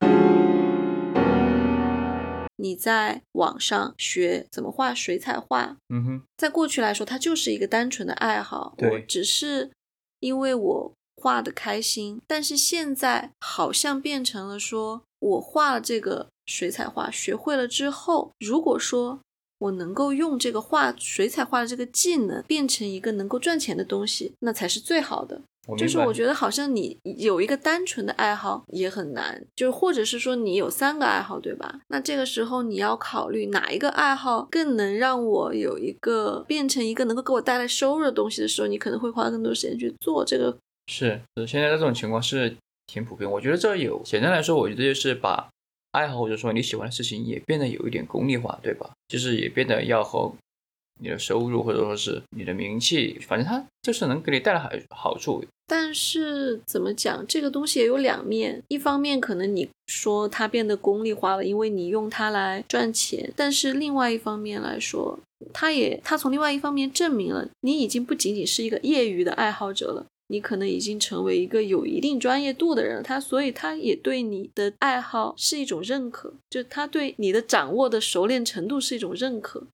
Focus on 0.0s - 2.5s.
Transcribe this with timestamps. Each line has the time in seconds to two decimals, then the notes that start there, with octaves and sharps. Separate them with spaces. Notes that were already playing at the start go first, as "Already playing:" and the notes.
0.01 D3 F3 G#3 C#4 F#4
1.15 E2 B2 G3 A#3 C#4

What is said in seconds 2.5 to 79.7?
你在网上学怎么画水彩画，嗯哼，在过去来说，它就是一个单纯的爱好，我只是因为我画的开心。但是现在好像变成了说，我画了这个水彩画，学会了之后，如果说我能够用这个画水彩画的这个技能变成一个能够赚钱的东西，那才是最好的。就是我觉得好像你有一个单纯的爱好也很难，就是或者是说你有三个爱好，对吧？那这个时候你要考虑哪一个爱好更能让我有一个变成一个能够给我带来收入的东西的时候，你可能会花更多时间去做这个。是，现在这种情况是挺普遍。我觉得这有简单来说，我觉得就是把爱好或者说你喜欢的事情也变得有一点功利化，对吧？就是也变得要和。你的收入或者说是你的名气，反正它就是能给你带来好好处。但是怎么讲，这个东西也有两面。一方面可能你说它变得功利化了，因为你用它来赚钱；但是另外一方面来说，它也它从另外一方面证明了你已经不仅仅是一个业余的爱好者了。你可能已经成为一个有一定专业度的人，他所以他也对你的爱好是一种认可，就他对你的掌握的熟练程度是一种认可。